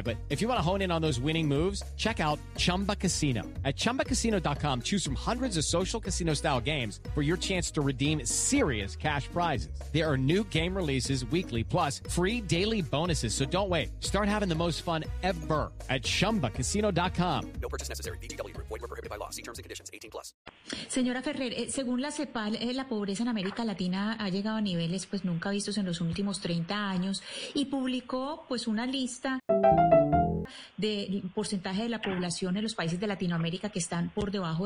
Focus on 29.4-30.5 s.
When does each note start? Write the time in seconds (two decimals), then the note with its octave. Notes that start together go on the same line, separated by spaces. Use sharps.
29.49 G3 E5
29.63 E5 G5
29.71 A1
29.78 F5
29.91 D3 E5
30.12 E1 F5